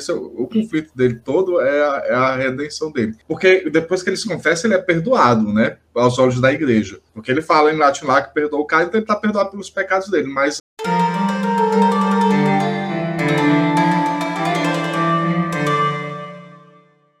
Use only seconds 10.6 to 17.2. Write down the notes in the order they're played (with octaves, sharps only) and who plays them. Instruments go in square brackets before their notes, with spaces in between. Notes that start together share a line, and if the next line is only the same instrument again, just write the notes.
[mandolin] A4
[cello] F3 [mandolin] A#4
[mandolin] C5
[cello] G3 [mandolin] D5
[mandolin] C5
A#4
A4
[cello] G3 [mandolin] A#4
[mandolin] C5
D5
[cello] G3 [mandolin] C5
[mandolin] A#4
A4
[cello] D3 [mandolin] G4
[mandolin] G4
F4
[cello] E3
[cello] D3 [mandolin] E4
[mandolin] C4
D4
[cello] E3
[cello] F3 [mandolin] E4
[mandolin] D4
D4
E4
[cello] E3 [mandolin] G4
[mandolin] F4
D4
C5
D5
C5
[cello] E3 [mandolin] D5
[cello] F3
[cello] D3 [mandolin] C5
[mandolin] D5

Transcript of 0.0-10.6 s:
esse é o, o conflito dele todo é a, é a redenção dele. Porque depois que ele se confessa, ele é perdoado, né? Aos olhos da igreja. Porque ele fala em latim lá que perdoou o cara, então ele tá perdoado pelos pecados dele, mas